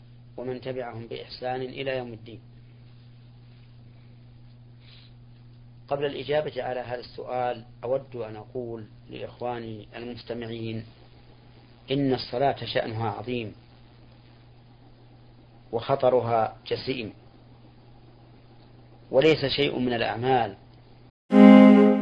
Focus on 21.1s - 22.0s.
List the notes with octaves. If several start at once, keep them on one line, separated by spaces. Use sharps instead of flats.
G#3 C4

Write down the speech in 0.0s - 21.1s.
ومن تبعهم بإحسان إلى يوم الدين. قبل الإجابة على هذا السؤال أود أن أقول لإخواني المستمعين إن الصلاة شأنها عظيم وخطرها جسيم وليس شيء من الأعمال